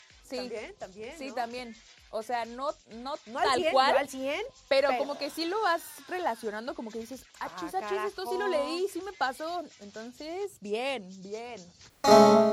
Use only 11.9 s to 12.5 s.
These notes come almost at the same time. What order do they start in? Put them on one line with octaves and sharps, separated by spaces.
C#4 G#3 A3